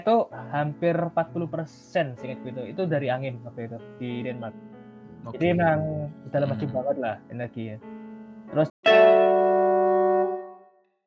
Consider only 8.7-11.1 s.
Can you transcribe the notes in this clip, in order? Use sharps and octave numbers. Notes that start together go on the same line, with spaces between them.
G3 F#4 A4 E5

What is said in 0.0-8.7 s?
itu hampir 40% singkat gitu. Itu dari angin waktu itu di Denmark. Oke. Jadi memang udah maju Hmm. banget lah energinya. Terus